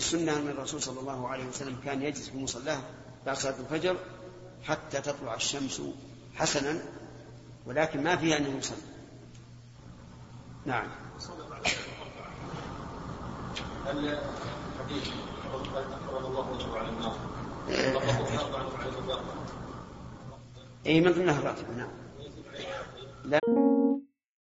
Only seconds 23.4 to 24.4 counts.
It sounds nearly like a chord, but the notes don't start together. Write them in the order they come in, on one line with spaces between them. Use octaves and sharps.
A#4 A#3 C4 C#4